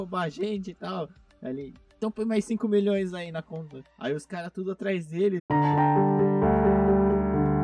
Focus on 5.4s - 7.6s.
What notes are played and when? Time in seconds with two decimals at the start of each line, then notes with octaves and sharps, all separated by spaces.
5.50 D3 A#5
5.64 A5
5.73 D3 G5 A#5
5.96 G3
6.19 G3
6.42 D2
6.65 G3
6.88 G3
7.10 G3
7.34 D3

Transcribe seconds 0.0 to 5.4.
roubar a gente e tal. Aí ele, então põe mais 5 milhões aí na conta. Aí os caras tudo atrás dele,